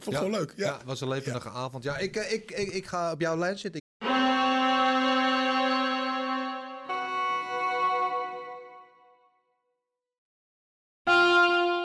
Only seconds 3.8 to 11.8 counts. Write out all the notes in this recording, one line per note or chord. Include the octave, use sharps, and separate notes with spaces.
C4 C#5
F#4 B4
F4 F5 G5 F6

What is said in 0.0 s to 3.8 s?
Vond het gewoon leuk. Ja. het was een levendige avond. Ja, ik, eh, ik, ik, ik ga op jouw lijn zitten.